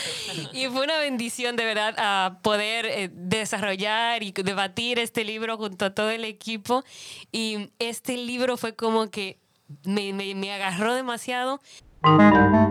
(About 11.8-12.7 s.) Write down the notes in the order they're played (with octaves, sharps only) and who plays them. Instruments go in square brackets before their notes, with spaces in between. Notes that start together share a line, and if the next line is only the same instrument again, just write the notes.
[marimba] G#2 D#4 [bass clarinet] D#3
[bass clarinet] G#3
[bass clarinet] C2 [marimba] G2 G#3 G6
[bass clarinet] A3